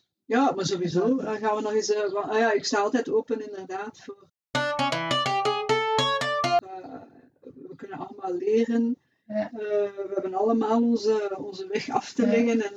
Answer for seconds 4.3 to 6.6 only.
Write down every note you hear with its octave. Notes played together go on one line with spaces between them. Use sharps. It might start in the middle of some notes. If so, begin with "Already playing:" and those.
D4
C#4
E3
D5
G4
G#4
A4
C#5
D5
F4